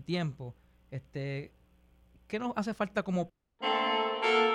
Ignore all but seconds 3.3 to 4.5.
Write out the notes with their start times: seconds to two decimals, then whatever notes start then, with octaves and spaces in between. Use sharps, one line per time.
3.62 D3 A3 A#3 C4 A4
4.21 A#3 F4 F#4 A4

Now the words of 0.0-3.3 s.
tiempo. Este, ¿Qué nos hace falta como